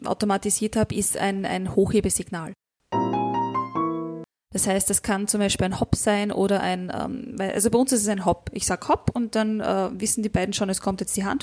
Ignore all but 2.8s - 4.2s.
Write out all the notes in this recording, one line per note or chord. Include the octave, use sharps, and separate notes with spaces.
A#2 G3 C4 E4 A#5
G#5
A#5
C6
E3 A#3 E4 C#6